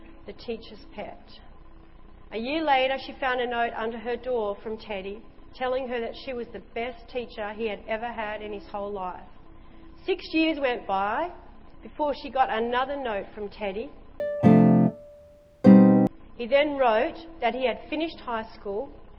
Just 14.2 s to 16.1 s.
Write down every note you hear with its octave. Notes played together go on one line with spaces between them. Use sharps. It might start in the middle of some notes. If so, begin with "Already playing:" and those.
Already playing: D5
C3 F3 A3 D4
B2 G3 C4 D#4 C5